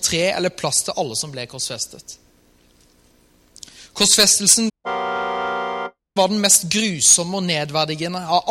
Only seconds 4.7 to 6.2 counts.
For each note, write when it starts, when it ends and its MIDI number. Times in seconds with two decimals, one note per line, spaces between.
4.86 5.86 54
4.86 5.86 59
4.86 5.86 67
4.86 5.86 70
4.86 5.86 77
4.86 5.86 84